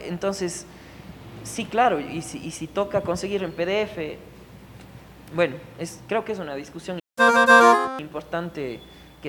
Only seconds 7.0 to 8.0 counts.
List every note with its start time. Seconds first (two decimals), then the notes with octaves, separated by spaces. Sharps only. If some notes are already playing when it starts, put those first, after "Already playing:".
7.19 A#3 C5
7.27 A#4
7.33 A#3 C5
7.47 A#3 C5
7.60 F4 A#4
7.72 C4 G#4